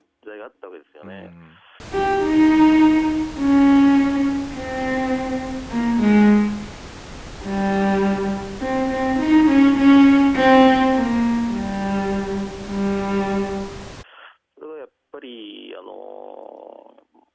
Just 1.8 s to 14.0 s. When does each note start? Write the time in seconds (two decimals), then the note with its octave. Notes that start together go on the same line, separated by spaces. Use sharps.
1.93 G4
2.23 D#4
3.39 C#4
4.55 C4
5.71 A#3
6.00 G#3
7.45 G3
8.61 C4
8.90 C4
9.19 D#4
9.48 C#4
9.77 C#4
10.36 C4
10.94 A#3
11.52 G3
12.67 G3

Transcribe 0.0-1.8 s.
時代があったわけですよね。